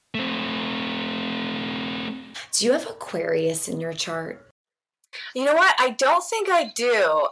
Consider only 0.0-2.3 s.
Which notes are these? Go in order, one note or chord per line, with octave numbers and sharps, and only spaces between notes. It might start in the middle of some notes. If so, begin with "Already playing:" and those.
A3 C4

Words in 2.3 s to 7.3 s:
Do you have Aquarius in your chart? You know what? I don't think I do.